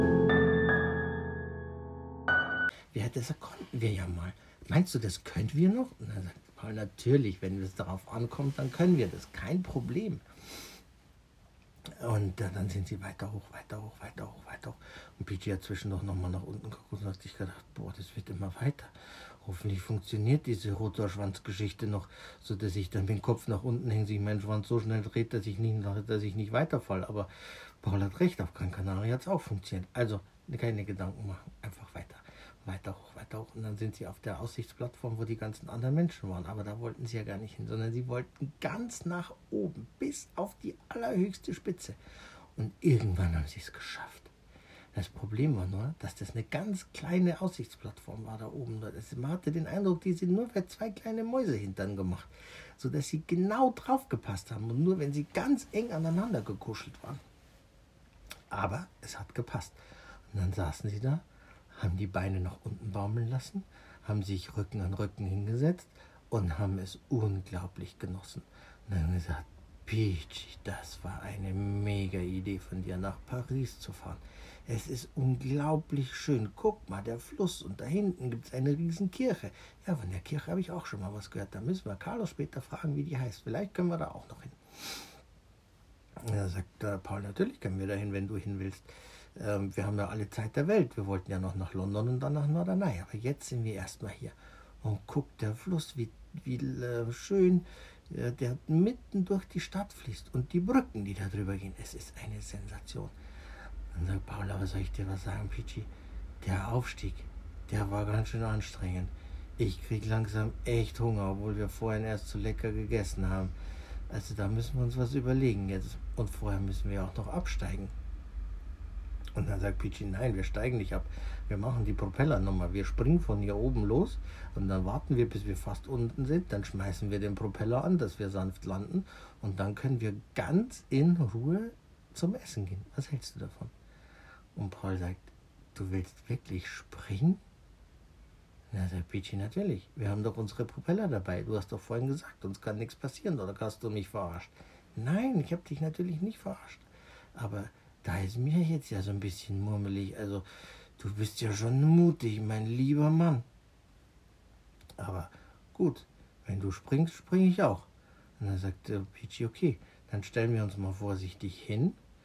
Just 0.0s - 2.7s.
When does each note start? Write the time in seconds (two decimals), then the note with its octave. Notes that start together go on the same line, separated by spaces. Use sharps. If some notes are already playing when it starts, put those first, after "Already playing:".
Already playing: E2 C3 F3 A3 G#6
0.29 A6
0.69 G#6
2.28 F#6